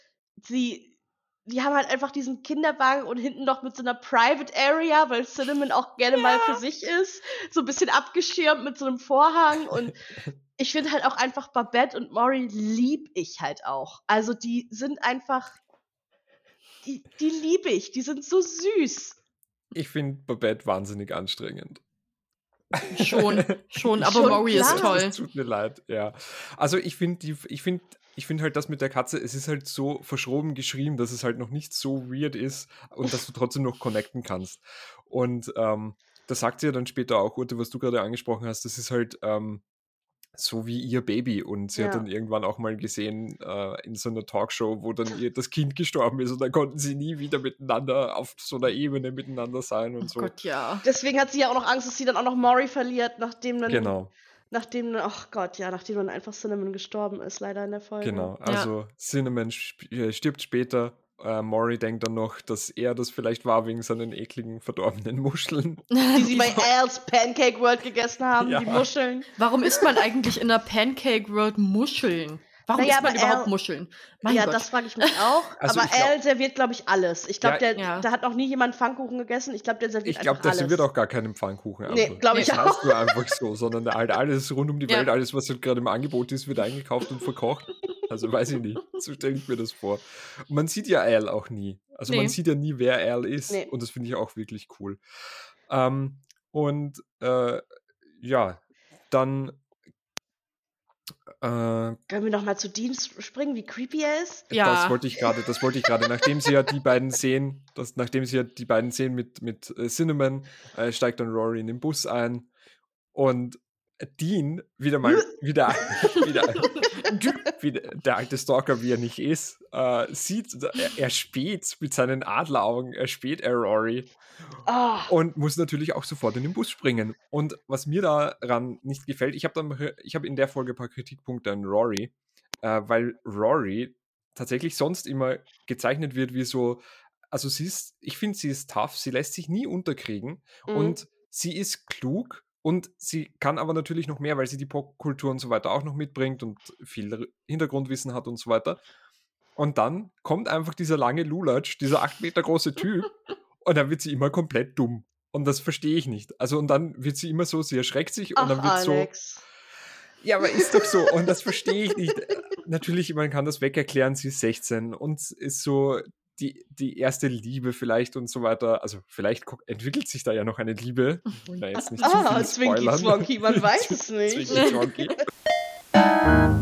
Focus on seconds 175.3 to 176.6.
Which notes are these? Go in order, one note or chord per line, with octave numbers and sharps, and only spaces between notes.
D#5 F5
G3 G#3 D#4 E4 D5 F#5 G#5 A5
D#2 G#2 D#3 F#6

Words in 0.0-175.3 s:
sie, die haben halt einfach diesen Kinderwagen und hinten noch mit so einer Private Area, weil Cinnamon auch gerne mal für sich ist, so ein bisschen abgeschirmt mit so einem Vorhang und ich finde halt auch einfach Babette und Maury lieb ich halt auch. Also die sind einfach, die, die liebe ich, die sind so süß. Ich finde Babette wahnsinnig anstrengend. schon, schon, aber Schon, Maury ist toll. Es tut mir leid, ja. Also ich finde die, ich finde, ich finde halt das mit der Katze, es ist halt so verschroben geschrieben, dass es halt noch nicht so weird ist und dass du trotzdem noch connecten kannst. Und ähm, das sagt sie ja dann später auch, Ute, was du gerade angesprochen hast, das ist halt, ähm, so wie ihr Baby. Und sie hat Ja. dann irgendwann auch mal gesehen äh, in so einer Talkshow, wo dann ihr das Kind gestorben ist und dann konnten sie nie wieder miteinander auf so einer Ebene miteinander sein und Oh so. Gott, ja. Deswegen hat sie ja auch noch Angst, dass sie dann auch noch Maury verliert, nachdem dann, Genau, nachdem, ach Gott, ja, nachdem dann einfach Cinnamon gestorben ist, leider in der Folge. genau. Also Cinnamon sp äh, stirbt später. Äh, Maury denkt dann noch, dass er das vielleicht war wegen seinen ekligen, verdorbenen Muscheln. Die sie bei Al's Pancake World gegessen haben, Ja. die Muscheln. Warum isst man eigentlich in der Pancake World Muscheln? Warum Naja, isst man aber überhaupt Al- Muscheln? Mein ja, Gott. das frage ich mich auch. Also aber ich glaub- Al serviert, glaube ich, alles. Ich glaube, Ja, der, ja. da hat noch nie jemand Pfannkuchen gegessen. Ich glaube, der serviert Ich glaube, einfach das alles. wird auch gar keinen Pfannkuchen. Nee, glaube ich das auch. heißt nur einfach so, sondern halt alles rund um die Ja. Welt, alles, was halt gerade im Angebot ist, wird eingekauft und verkocht. Also weiß ich nicht. So stelle ich mir das vor. Und man sieht ja Al auch nie. Also Nee. man sieht ja nie, wer Al ist. Nee. Und das finde ich auch wirklich cool. Ähm, und äh, ja, dann äh, Können wir noch mal zu Dean springen, wie creepy er ist? Ja. Das wollte ich gerade, das wollte ich gerade, nachdem sie ja die beiden sehen, das, nachdem sie ja die beiden sehen mit, mit äh, Cinnamon, äh, steigt dann Rory in den Bus ein und Dean, wieder mal, wieder, wieder, wieder, der alte Stalker, wie er nicht ist, äh, sieht, er, er späht mit seinen Adleraugen, er späht er Rory Ah, und muss natürlich auch sofort in den Bus springen. Und was mir daran nicht gefällt, ich habe dann, ich habe in der Folge ein paar Kritikpunkte an Rory, äh, weil Rory tatsächlich sonst immer gezeichnet wird wie so, also sie ist, ich finde, sie ist tough, sie lässt sich nie unterkriegen mhm. und sie ist klug und sie kann aber natürlich noch mehr, weil sie die Popkultur und so weiter auch noch mitbringt und viel Hintergrundwissen hat und so weiter. Und dann kommt einfach dieser lange Lulatsch, dieser acht Meter große Typ und dann wird sie immer komplett dumm. Und das verstehe ich nicht. Also und dann wird sie immer so, sie erschreckt sich und Ach, dann wird so, Alex. ja, aber ist doch so. Und das verstehe ich nicht. Natürlich, man kann das wegerklären, sie ist 16 und ist so die, die erste Liebe vielleicht und so weiter. Also vielleicht entwickelt sich da ja noch eine Liebe. Will da jetzt nicht zu Ah, viel Zwinky. Zwonky, man weiß es nicht.